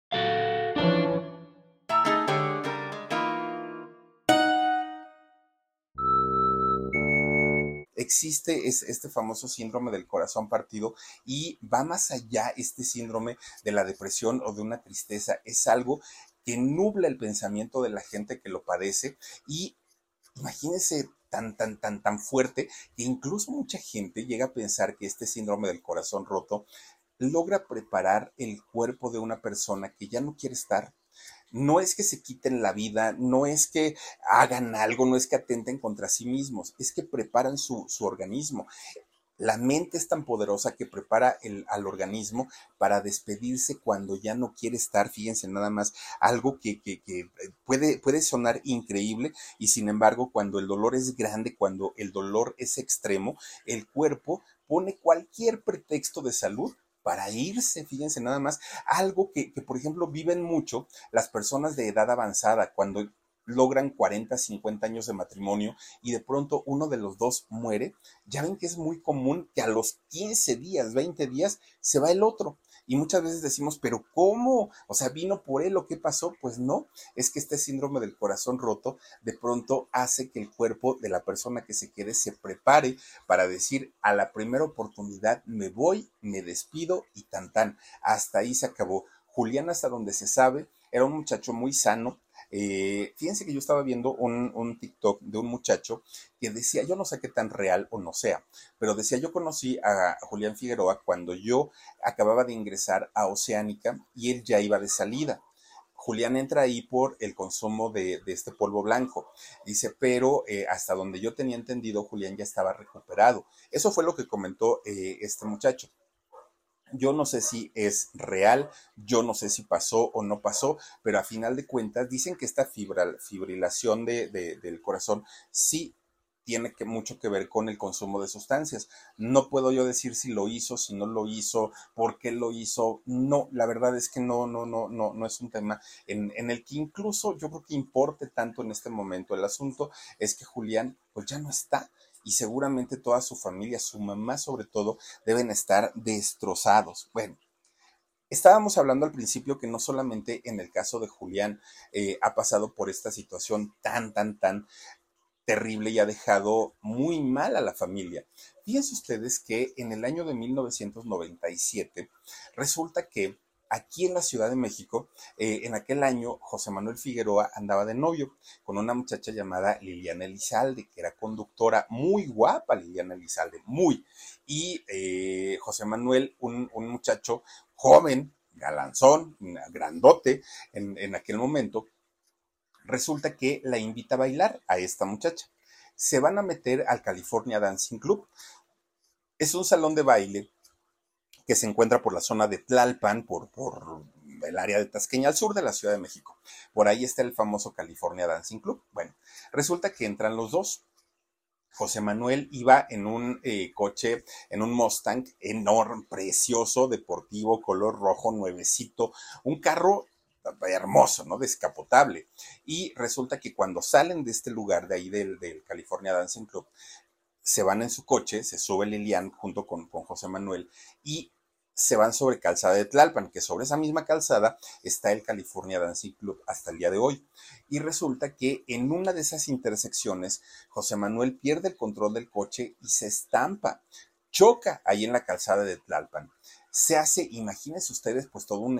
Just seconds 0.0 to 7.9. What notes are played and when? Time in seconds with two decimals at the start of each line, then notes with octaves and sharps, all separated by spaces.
0.12 F#4 A4 F5
0.76 E3 F3 C#4 D4 A5
1.89 A2 E5 A#5
2.05 A3 D#4 G#4
2.28 D3 G#3 G4 G#4 C#5 D5
2.64 C#3 G3 A#4
2.92 G#3
3.10 E3 A#3 D#4 F4
4.29 D#4 F#5
5.98 C2 E6
6.93 D2 C#7